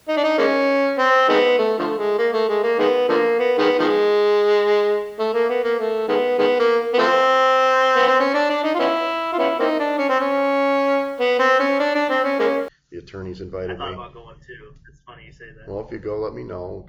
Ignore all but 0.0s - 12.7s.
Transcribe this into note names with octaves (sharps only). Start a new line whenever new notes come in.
D#4
D4
D#4
G#3 A#3 C#4
C4
D#3 G#3 B3
A3
D3 F3 A3
G#3
A#3
A3
G#3
A#3
D#3 G#3 B3
D3 F3 A#3
B3
D#3 G#3 B3
D#3 F3 G#3
A3
A#3
B3
A#3
A3
D#3 G#3 B3
D#3 G#3 B3
A#3
B3
F3 A3 C4
B3
C4
C#4
D4
D4
D#4
F4
B3 C#4 E4
F4
B3 C#4 E4
A#3 C4 D#4
D4
C#4
C4
C#4
B3
C4
C#4
D4
D4
C4
C#4
G#3 A#3 C#4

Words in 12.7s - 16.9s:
The attorneys I invited thought me. about going too. It's funny you say that. Well, if you go, let me know.